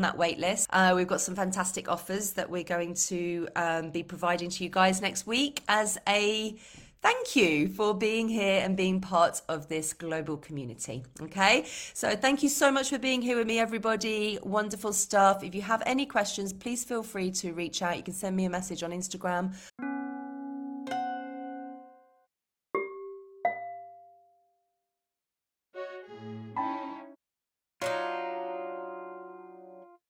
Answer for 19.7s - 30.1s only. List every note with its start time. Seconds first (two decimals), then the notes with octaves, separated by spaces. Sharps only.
19.79 B3 C#4
20.87 C5 F#5
22.75 G4
23.45 F5
25.75 F#4 C#5 D#5
26.05 A2 G#4
26.56 C#4 D#4 E4 G5 A5 B5
27.82 F#3 D4 D#4 F4